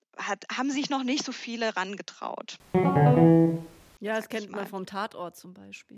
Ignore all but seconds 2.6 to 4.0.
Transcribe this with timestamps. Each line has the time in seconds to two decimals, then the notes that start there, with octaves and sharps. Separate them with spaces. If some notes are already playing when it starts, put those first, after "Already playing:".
2.75 F#3
2.85 C#4
2.96 D3
3.06 B3
3.17 E3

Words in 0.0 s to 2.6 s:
hat, haben sich noch nicht so viele rangetraut.